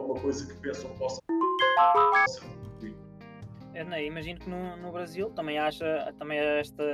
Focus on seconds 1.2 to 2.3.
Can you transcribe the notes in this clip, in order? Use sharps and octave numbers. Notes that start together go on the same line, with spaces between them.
E4
F#4 C6
C5 C6 G#6 C7 G7
F5 A5 C6 D6 E6
G#4 B5 D#6 E6
G5 D6 G#6 C#7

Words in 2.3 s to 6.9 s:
ser um produto. É? Imagino que no, no, Brasil também acha também esta,